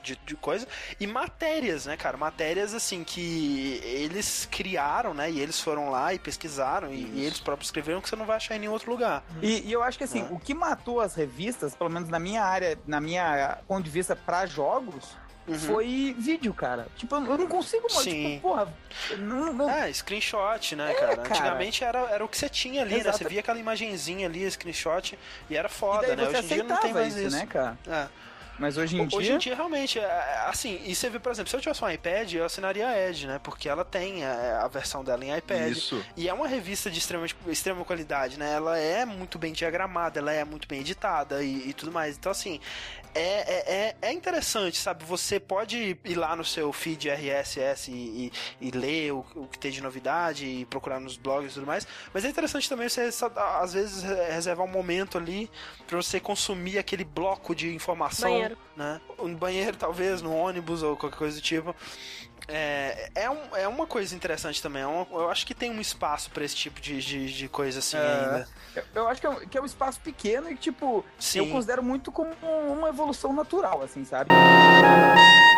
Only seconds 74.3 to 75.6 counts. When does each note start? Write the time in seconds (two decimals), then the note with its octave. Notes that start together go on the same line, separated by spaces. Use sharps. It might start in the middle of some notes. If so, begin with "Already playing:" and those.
Already playing: F#2 C#3 F3 C4 D#4 A#5
74.82 G#5
75.15 A#5